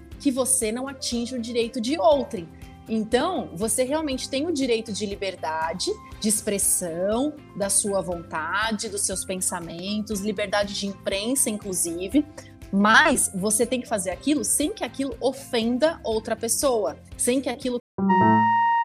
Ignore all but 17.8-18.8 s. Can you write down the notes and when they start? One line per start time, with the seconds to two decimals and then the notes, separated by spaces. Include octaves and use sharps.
17.98 G3
18.10 F#3 A#5
18.21 A2 A3